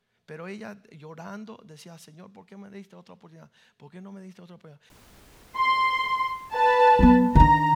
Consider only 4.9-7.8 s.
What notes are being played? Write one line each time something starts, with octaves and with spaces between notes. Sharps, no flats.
C6
B4 A5
F#3 B3
D#3 D4 A#5